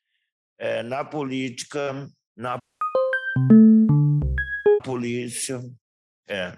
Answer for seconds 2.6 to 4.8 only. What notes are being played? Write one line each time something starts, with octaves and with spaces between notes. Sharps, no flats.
D#6
C5
G6
C3
A3
D3
C2
G#6
G#4